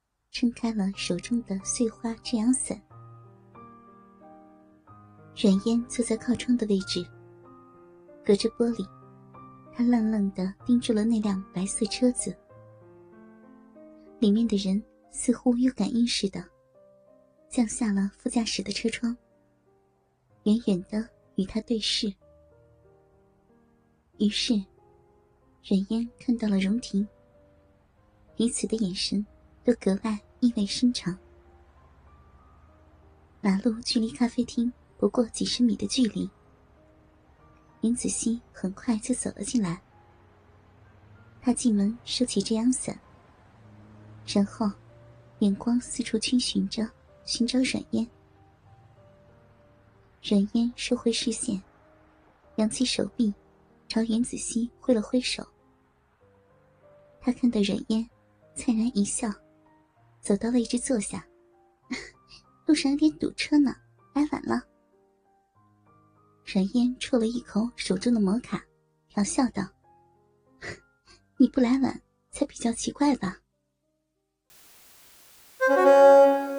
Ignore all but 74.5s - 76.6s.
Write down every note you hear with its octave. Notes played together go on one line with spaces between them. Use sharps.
C5
C#4
F#4
C#4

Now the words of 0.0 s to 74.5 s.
撑开了手中的碎花遮阳伞。阮嫣坐在靠窗的位置，隔着玻璃。他愣愣的盯住了那辆白色车子，里面的人似乎有感应似的，降下了副驾驶的车窗，远远的与他对视。于是，冉嫣看到了荣婷，彼此的眼神都格外意味深长。马路距离咖啡厅不过几十米的距离。林子熙很快就走了进来。他进门收起遮阳伞，然后眼光四处逡巡着，寻找阮烟。阮烟收回视线，扬起手臂，朝袁子熙挥了挥手。他看到阮烟，灿然一笑，走到位置坐下。路上有点堵车呢，来晚了。冉烟啜了一口手中的摩卡，调笑道：“你不来晚，才比较奇怪吧？”